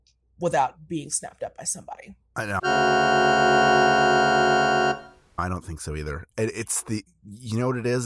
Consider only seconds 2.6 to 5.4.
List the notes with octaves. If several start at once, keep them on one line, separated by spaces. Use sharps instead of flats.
D2 C#3 F#4 F6 G6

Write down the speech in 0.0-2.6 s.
without being snapped up by somebody. I know.